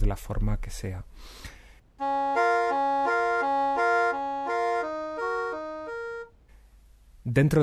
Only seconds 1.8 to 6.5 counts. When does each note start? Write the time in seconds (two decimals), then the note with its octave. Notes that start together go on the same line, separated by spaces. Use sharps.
2.00 C#4
2.35 F4 A#4 F5
2.70 C#4
3.05 F4 A#4 F5
3.41 C#4
3.76 F4 A#4 F5
4.12 C#4
4.46 F4 A#4 F5
4.82 D#4
5.17 F#4 A#4
5.52 D#4
5.87 A#4